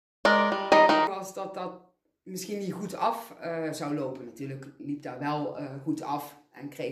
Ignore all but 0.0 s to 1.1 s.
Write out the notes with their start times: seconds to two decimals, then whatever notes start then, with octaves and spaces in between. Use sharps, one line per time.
0.25 G#3 A#4 D5
0.52 G3
0.72 D#3 G3 D#4 D#5
0.89 D#3 D#4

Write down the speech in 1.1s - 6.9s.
was dat dat misschien niet goed af uh, zou lopen. Natuurlijk liep dat wel uh, goed af en kreeg